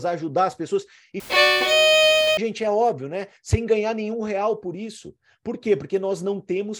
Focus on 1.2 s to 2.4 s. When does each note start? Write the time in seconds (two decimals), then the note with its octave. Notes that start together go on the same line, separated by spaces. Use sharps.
1.30 F#4 D5
1.66 D#5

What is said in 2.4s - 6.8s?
gente, é óbvio, né, sem ganhar nenhum real por isso. Por quê? Porque nós não temos